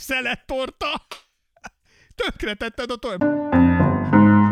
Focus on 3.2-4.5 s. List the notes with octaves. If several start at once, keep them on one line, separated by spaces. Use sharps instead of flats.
D4
F2
G1
G#2